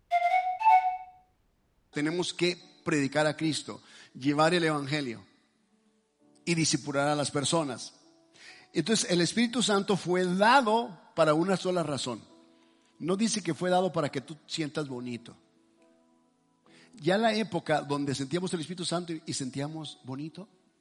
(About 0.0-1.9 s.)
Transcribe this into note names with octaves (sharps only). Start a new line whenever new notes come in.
F5
F5
F#5
A5
F#5